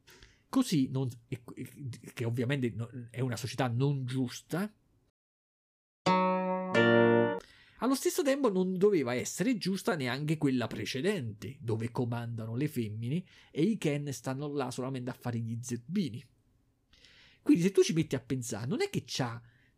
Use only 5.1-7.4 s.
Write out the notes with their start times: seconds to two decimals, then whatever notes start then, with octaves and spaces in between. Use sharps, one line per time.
6.06 F#3
6.75 A#2 D4 A#4